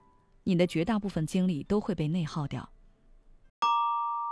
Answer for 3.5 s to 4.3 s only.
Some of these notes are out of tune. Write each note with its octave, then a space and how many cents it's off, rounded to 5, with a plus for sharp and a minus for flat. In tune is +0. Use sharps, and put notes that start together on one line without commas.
A#5 +5 D6 +0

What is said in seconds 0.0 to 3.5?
你的绝大部分精力都会被内耗掉。